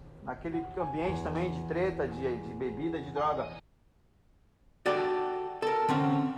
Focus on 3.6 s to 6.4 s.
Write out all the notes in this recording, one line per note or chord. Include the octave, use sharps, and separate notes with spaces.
F#4 G4 A4 D5
A4 A#4
D3 C4 C#4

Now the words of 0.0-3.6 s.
naquele ambiente também de treta, de, de bebida, de droga.